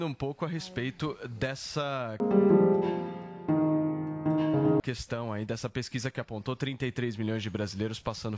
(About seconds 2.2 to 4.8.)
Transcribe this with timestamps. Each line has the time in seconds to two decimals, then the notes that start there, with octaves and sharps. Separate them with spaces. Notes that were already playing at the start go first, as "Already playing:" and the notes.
Already playing: G#3 A#3 C4
2.31 G3
2.50 F3
3.48 D#3
4.26 D#3
4.53 C#3
4.65 D#3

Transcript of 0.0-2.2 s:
um pouco a respeito dessa